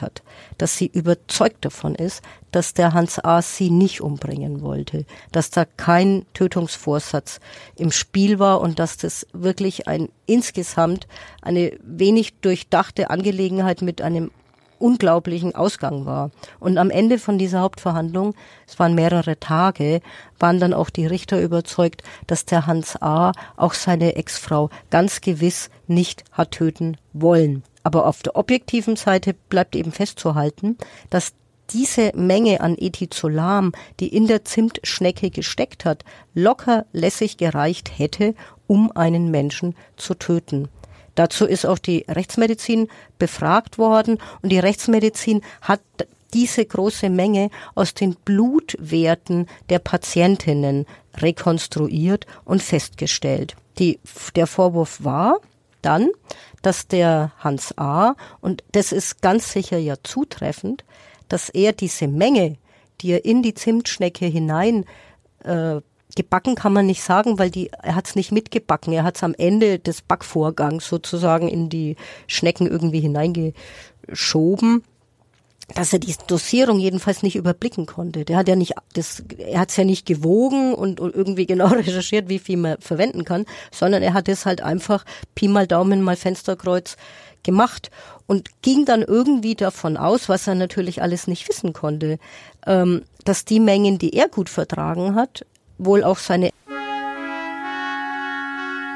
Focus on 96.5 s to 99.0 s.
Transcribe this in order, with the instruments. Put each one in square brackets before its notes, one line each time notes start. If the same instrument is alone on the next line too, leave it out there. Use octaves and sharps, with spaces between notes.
[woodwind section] C#4 [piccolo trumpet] G#4
[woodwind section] C#4 [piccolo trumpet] E4
[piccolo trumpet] F#4
F#4
F#4